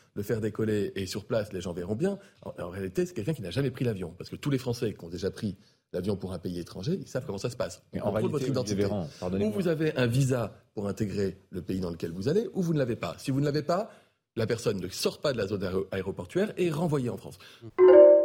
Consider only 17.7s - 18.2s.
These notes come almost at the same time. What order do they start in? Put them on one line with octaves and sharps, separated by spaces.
F#4 E4 C5 D5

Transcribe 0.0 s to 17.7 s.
de faire décoller et sur place les gens verront bien, en, réalité c'est quelqu'un qui n'a jamais pris l'avion. Parce que tous les Français qui ont déjà pris l'avion pour un pays étranger, ils savent comment ça se passe. Mais en réalité, votre identité. ou vous avez un visa pour intégrer le pays dans lequel vous allez, ou vous ne l'avez pas. Si vous ne l'avez pas, la personne ne sort pas de la zone aéroportuaire et est renvoyée en France. Mmh.